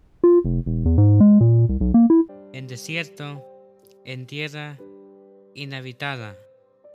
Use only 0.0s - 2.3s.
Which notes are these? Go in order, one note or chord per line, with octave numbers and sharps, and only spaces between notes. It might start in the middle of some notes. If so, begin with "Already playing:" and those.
F4
F1
E1
E2
G#2
G#3
A#2
C2
B1
A#3
E4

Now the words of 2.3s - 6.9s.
en desierto, en tierra inhabitada.